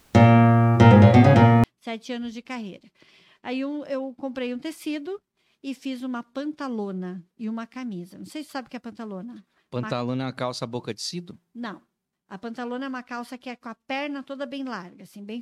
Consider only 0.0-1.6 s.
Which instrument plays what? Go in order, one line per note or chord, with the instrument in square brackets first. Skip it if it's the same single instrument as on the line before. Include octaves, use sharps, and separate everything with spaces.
[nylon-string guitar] A#2
A#2
G#2
A#2
B2
C#3
A#2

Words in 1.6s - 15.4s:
Sete anos de carreira. Aí um- eu comprei um tecido e fiz uma pantalona e uma camisa. Não sei se sabe o que é pantalona. Pantalão é uma calça boca de cido? Não. A pantalona é uma calça que é com a perna toda bem larga, assim, bem